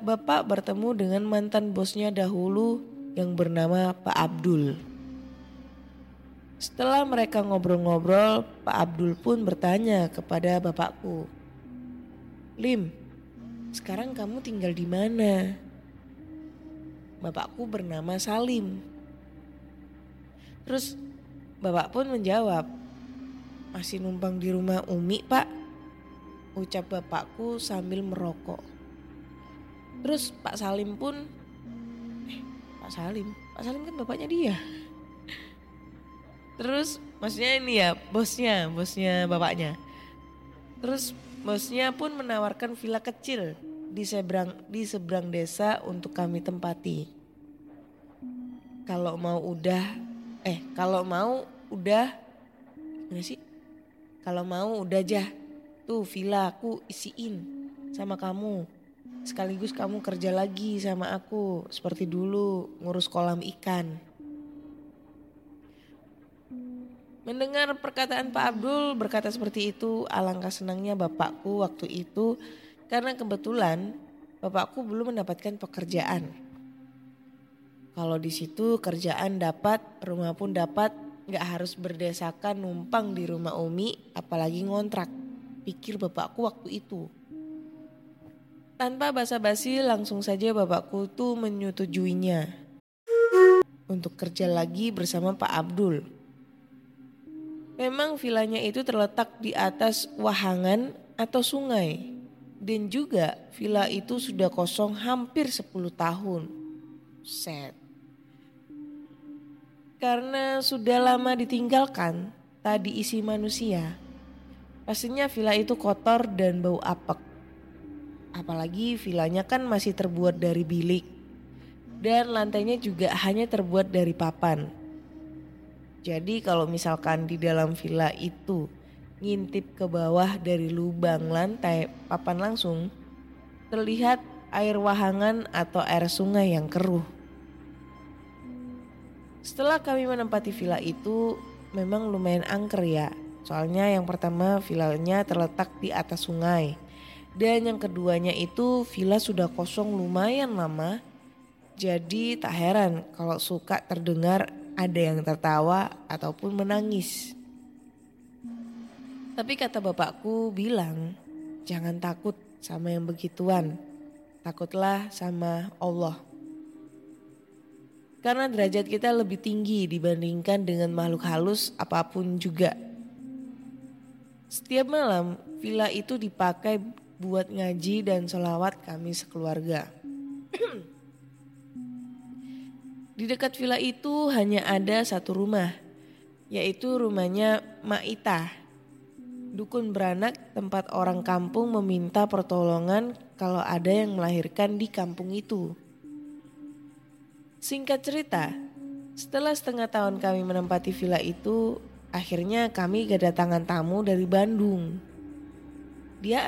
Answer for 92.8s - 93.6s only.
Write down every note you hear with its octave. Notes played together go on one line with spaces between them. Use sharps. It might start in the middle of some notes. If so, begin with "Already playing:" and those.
A#4
F#4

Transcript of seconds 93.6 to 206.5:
untuk kerja lagi bersama Pak Abdul. Memang vilanya itu terletak di atas wahangan atau sungai. Dan juga villa itu sudah kosong hampir 10 tahun. Set. Karena sudah lama ditinggalkan, tadi isi manusia. Pastinya villa itu kotor dan bau apek. Apalagi villanya kan masih terbuat dari bilik. Dan lantainya juga hanya terbuat dari papan. Jadi kalau misalkan di dalam villa itu ngintip ke bawah dari lubang lantai papan langsung, terlihat air wahangan atau air sungai yang keruh. Setelah kami menempati villa itu, memang lumayan angker ya. Soalnya yang pertama villanya terletak di atas sungai. Dan yang keduanya itu villa sudah kosong lumayan lama. Jadi tak heran kalau suka terdengar ada yang tertawa ataupun menangis. Tapi kata bapakku bilang, jangan takut sama yang begituan. Takutlah sama Allah. Karena derajat kita lebih tinggi dibandingkan dengan makhluk halus apa pun juga. Setiap malam, villa itu dipakai buat ngaji dan sholawat kami sekeluarga. Di dekat villa itu hanya ada satu rumah, yaitu rumahnya Maita. Dukun beranak tempat orang kampung meminta pertolongan kalau ada yang melahirkan di kampung itu. Singkat cerita, setelah setengah tahun kami menempati villa itu, akhirnya kami kedatangan tamu dari Bandung. Dia